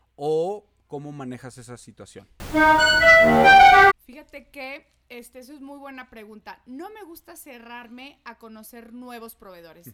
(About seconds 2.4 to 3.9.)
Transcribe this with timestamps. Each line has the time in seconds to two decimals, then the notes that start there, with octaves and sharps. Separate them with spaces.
2.54 D#4
2.78 F#6
3.01 E5
3.18 D#2
3.43 G5
3.59 F#5
3.72 G4